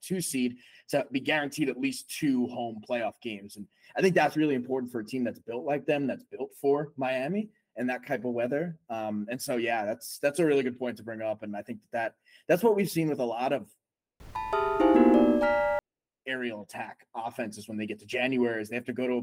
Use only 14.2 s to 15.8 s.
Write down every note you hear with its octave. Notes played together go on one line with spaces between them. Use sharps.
A5 B5
G4 G#4 E5 A5 D#6 F6
D#4 E4 G4 C5 F5 G#5
A#3 B3 D#4 F4 F#4 A#4
D5
D5 G#5 A#5 F6 B6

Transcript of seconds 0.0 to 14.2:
two seed to be guaranteed at least two home playoff games. And I think that's really important for a team that's built like them, that's built for Miami and that type of weather. Um, and so yeah, that's that's a really good point to bring up. And I think that, that that's what we've seen with a lot of